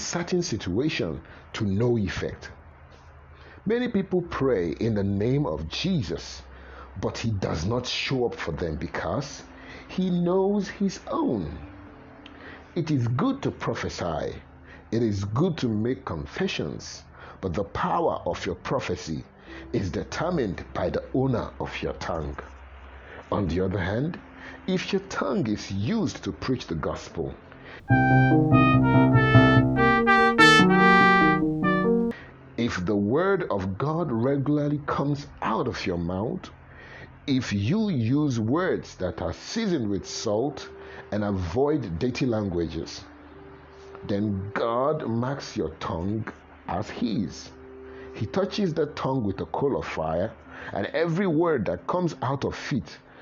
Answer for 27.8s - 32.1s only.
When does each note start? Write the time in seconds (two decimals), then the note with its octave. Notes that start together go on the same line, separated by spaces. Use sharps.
27.90 C2 G5
28.10 C3
28.31 D#3
28.51 C2 D#5
28.73 C2
28.83 A#4
28.94 C2
29.14 C2 A4
29.34 C2
29.56 C2
29.76 A#3 G4
29.98 A#3
30.07 G4
30.18 A#3
30.39 D#3 A4
30.59 F#3
30.70 G4
30.80 A#3
31.01 F#3
31.21 D#3
31.42 D#3
31.62 F#3 D5
31.84 A#3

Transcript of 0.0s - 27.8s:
certain situations to no effect. Many people pray in the name of Jesus, but he does not show up for them because he knows his own. It is good to prophesy, it is good to make confessions, but the power of your prophecy is determined by the owner of your tongue. On the other hand, if your tongue is used to preach the gospel,